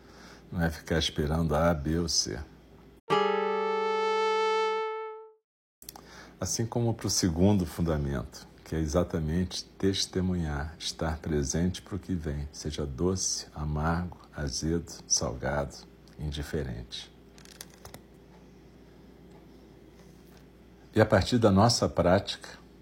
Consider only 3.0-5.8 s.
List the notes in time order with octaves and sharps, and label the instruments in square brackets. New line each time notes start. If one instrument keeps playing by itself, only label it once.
[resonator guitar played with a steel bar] G3 G#4 [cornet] A4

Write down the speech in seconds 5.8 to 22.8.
assim como para o segundo fundamento, que é exatamente testemunhar, estar presente para o que vem, seja doce, amargo, azedo, salgado, indiferente. E a partir da nossa prática,